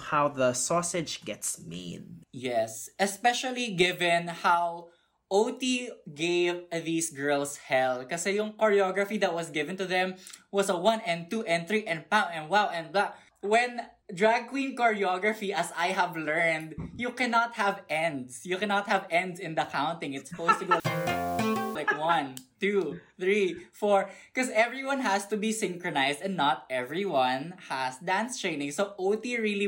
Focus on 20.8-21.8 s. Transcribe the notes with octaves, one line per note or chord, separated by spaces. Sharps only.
D#3 E3 C5
F2 F4
A3
G4